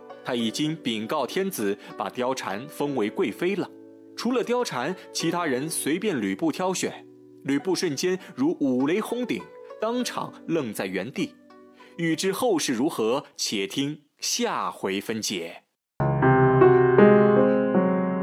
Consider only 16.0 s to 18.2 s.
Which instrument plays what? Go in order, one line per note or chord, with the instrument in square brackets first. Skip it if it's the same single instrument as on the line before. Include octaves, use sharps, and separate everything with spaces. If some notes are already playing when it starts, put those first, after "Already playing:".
Already playing: [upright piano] C#2 E3
C3
F#4
G#3
C4
F#3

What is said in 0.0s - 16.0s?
他已经禀告天子把貂蝉封为贵妃了。除了貂蝉其他人随便吕布挑选。吕布瞬间如五雷轰顶当场愣在原地，欲知后事如何，且听下回分解。